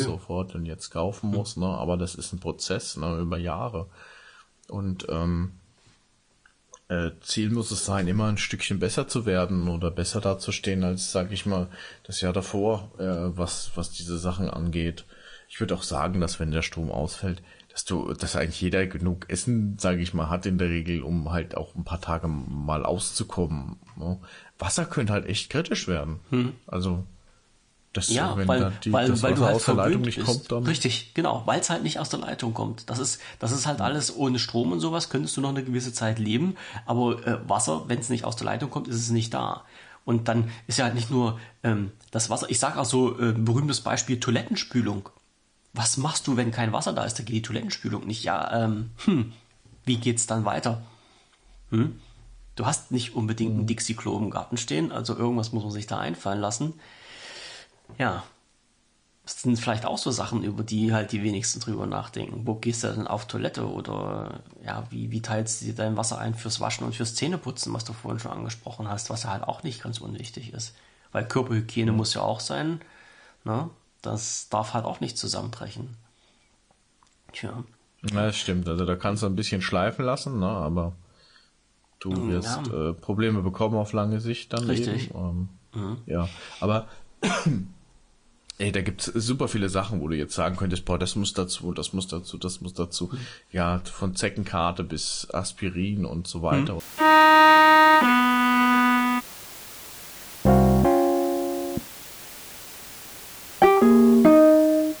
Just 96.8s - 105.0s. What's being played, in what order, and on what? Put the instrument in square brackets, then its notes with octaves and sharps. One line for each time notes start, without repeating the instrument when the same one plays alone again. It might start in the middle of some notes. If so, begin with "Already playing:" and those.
[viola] D#4
B3
[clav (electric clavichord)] C2 C4 F#4 F5
C#4 F4 G5
[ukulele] G4 G5
[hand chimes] A#3 G4 [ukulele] G#4
[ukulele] D#4 [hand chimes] D#5